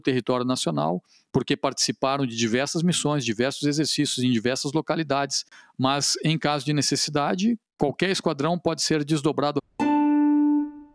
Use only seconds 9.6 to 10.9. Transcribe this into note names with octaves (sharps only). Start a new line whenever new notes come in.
D4 A5